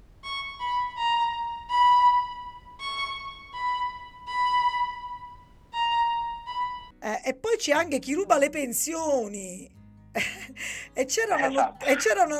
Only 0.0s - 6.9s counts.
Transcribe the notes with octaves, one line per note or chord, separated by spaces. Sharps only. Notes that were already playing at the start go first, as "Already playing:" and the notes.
C#6
B5
A#5
B5
C#6
B5
B5
A#5
B5